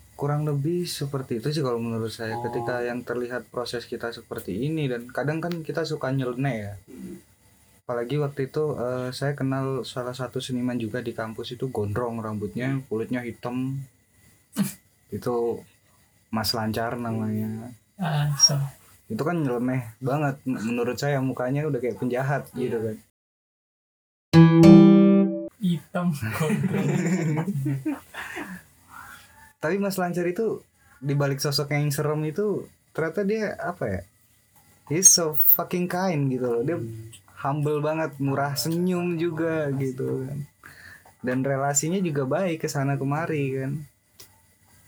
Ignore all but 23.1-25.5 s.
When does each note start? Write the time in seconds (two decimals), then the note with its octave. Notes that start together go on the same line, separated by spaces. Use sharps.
24.33 E3
24.63 G3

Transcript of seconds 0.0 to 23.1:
kurang lebih seperti itu sih kalau menurut saya. Oh. ketika yang terlihat proses kita seperti ini dan kadang kan kita suka nyeleneh ya. Hmm. apalagi waktu itu eh, saya kenal salah satu seniman juga di kampus itu gondrong rambutnya kulitnya hitam. Itu Mas Lancar namanya. Ah, so, itu kan nyeleneh banget menurut saya mukanya udah kayak penjahat gitu kan.